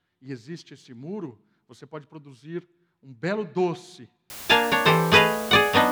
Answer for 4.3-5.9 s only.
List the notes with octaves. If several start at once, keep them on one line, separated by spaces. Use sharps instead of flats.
A#3 D4 F5 G#5 A5
D4 C#5
E3 G4 A4 C5
A3 G#4 B4 D#5 F5
G#4 D5 F#5
F#3 B3 D4 D#4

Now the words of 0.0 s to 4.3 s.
e existe esse muro, você pode produzir um belo doce